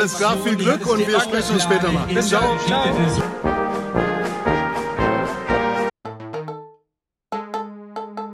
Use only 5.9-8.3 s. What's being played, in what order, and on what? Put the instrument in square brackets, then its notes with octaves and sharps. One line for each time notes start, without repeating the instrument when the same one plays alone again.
[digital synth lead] A2 [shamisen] A4
[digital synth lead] A2
[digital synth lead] D#3 [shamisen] A#4
[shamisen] A4
[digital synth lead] G#3 [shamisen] A4
[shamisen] A4
A4
A4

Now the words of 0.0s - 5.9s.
Alles klar, viel Glück und wir sprechen uns später mal. Bis Ciao. Ciao.